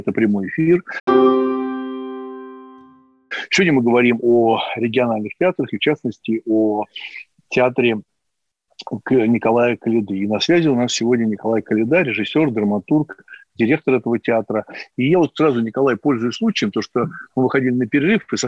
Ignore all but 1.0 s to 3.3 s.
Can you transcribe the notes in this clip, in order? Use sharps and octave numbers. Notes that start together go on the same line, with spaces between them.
C4 G4 D6